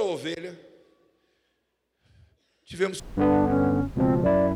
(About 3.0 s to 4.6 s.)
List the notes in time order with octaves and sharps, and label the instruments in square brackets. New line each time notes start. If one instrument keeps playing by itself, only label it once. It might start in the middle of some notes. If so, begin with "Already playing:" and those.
[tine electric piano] G2 D3 B3 [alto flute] D4
[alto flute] C#4
[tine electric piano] C#2 B2 F3 [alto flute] C4
[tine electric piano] F#2 E4 [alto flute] D5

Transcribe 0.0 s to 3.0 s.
ou ovelha, tivemos